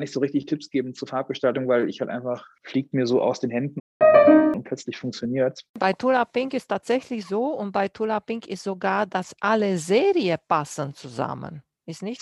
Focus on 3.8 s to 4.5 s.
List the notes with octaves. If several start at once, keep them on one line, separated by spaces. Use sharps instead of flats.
D#5
D5
D#4